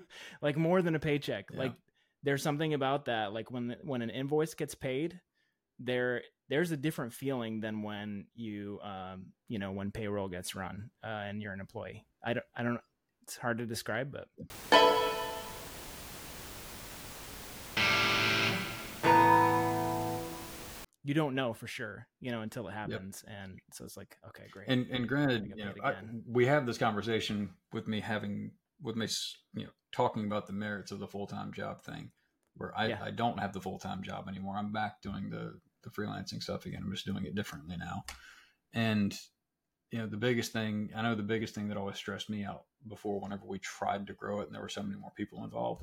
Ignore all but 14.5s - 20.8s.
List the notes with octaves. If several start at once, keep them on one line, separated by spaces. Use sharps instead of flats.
A4 B4 E5 B5
A2 G3
A2 E3 B3 B4 A#5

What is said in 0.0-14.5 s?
like more than a paycheck. Yeah. Like there's something about that. Like when when an invoice gets paid, there there's a different feeling than when you um you know when payroll gets run uh, and you're an employee. I don't I don't it's hard to describe, but